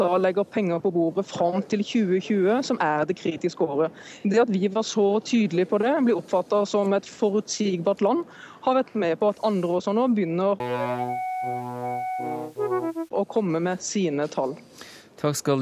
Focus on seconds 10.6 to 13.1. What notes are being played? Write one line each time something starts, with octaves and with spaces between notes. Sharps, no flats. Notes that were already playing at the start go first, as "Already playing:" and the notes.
Already playing: B2
B4
C#5
D#5
F#5
F#5
B2
F#5
B2 D#3
B2 G#4
F#4
E4
E4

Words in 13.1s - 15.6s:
å komme med sine tall. Takk skal